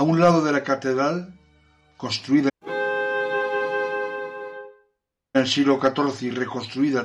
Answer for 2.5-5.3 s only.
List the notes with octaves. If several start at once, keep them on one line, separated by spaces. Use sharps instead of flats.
G#4 C5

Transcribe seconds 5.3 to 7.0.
en el siglo XIV y reconstruida